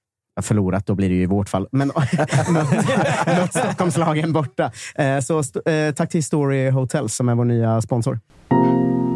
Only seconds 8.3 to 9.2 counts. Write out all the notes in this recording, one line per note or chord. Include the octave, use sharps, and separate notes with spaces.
C3 F3 A#3 A#5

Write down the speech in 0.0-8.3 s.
förlorat, då blir det ju i vårt fall. Men mött Stockholmslagen borta. Eh, så eh, tack till Story Hotels som är vår nya sponsor.